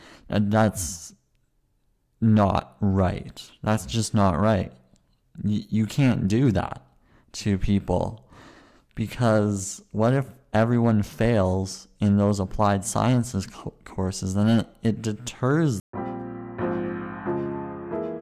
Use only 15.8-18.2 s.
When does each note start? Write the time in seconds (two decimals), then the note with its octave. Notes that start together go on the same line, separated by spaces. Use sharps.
15.93 A#1 A#2 G3 C4 G4
16.58 A#1 G#2 F3 C4
17.25 F2 C#3 F3 G#3
17.91 E3 A#3 E4 G#4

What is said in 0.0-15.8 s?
And that's not right. That's just not right. Y- you can't do that to people because what if everyone fails in those applied sciences co- courses, then it, it deters